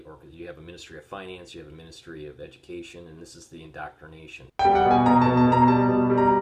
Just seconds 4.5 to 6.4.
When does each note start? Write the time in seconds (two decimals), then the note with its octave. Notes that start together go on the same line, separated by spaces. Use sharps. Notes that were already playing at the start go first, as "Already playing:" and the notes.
4.59 G5
4.65 G3
4.75 F#5
4.85 B2
4.91 G#5
5.06 B2 A#5
5.22 A5
5.26 B2
5.37 A5
5.47 B2 A#5
5.68 G3 A5
5.89 B2
6.10 G3
6.18 A#5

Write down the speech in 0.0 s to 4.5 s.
or you have a Ministry of Finance, you have a Ministry of Education, and this is the indoctrination.